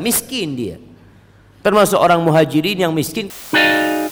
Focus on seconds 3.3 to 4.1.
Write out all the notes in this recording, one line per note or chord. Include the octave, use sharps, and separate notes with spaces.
D#4 F#4 G#4 D5 D#5 F5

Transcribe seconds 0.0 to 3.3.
miskin dia. Termasuk orang muhajirin yang miskin